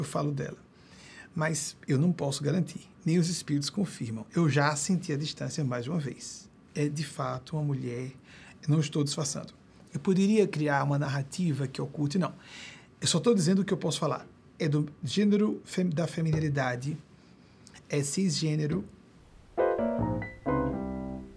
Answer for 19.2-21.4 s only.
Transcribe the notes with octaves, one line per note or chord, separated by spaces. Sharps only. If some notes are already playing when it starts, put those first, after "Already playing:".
F4 G4 A4 B4 C5 D#5
A#3 B4 C#5 D5 E5
A#1 G#2 A#5
B6
C#2 C3 C#4 D#4 B4 C6
C2 G3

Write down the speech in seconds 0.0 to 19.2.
falo dela. Mas eu não posso garantir, nem os espíritos confirmam. Eu já senti a distância mais de uma vez. É de fato uma mulher, não estou disfarçando, Eu poderia criar uma narrativa que oculte, não. Eu só estou dizendo o que eu posso falar. É do gênero da feminilidade, é cisgênero,